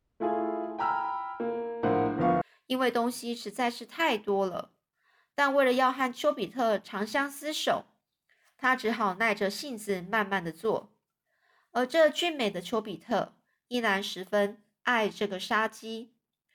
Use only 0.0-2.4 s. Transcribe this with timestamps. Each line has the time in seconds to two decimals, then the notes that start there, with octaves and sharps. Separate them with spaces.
0.20 A3 E4 F4 G#4
0.79 G5 G#5 A#5 B5 E6 F6
1.40 A#3
1.83 A#1 A2 A#3 C5 F#5
2.18 G1 F3 B3 F5 C#6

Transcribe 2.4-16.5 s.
因为东西实在是太多了。但为了要和丘比特长相厮守，他只好耐着性子慢慢的做。而这俊美的丘比特依然十分爱这个杀鸡，